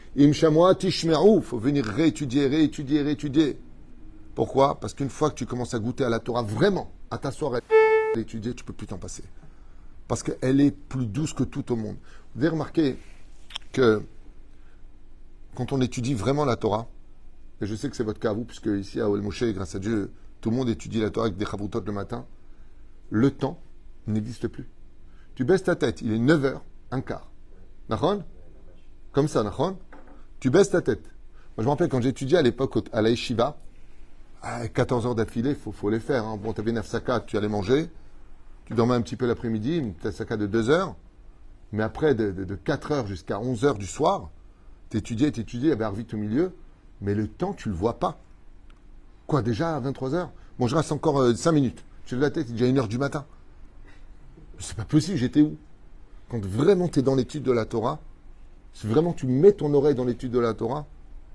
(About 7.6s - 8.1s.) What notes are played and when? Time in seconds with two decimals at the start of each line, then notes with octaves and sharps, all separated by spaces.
7.71 A4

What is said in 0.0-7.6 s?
Im shamoa tishmeru. Faut venir réétudier, réétudier, réétudier. Pourquoi? Parce qu'une fois que tu commences à goûter à la Torah vraiment, à t'asseoir à